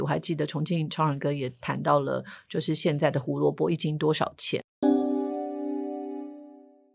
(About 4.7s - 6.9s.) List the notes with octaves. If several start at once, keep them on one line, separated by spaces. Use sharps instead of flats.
C4 D4 G4 D5 F#5 G#5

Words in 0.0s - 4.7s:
我还记得重庆超人哥也谈到了，就是现在的胡萝卜一斤多少钱？